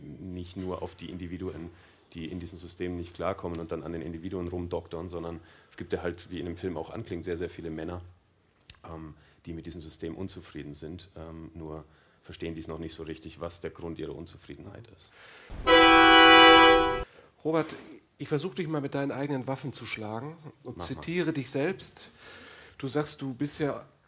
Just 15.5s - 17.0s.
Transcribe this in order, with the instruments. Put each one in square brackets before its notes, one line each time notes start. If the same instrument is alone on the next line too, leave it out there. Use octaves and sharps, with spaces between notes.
[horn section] E4 F#4 G4 B4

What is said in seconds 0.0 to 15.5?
nicht nur auf die Individuen, die in diesen Systemen nicht klarkommen und dann an den Individuen rumdoktern, sondern es gibt ja halt, wie in dem Film auch anklingt, sehr, sehr viele Männer, ähm, die mit diesem System unzufrieden sind, ähm, nur verstehen dies noch nicht so richtig, was der Grund ihrer Unzufriedenheit ist.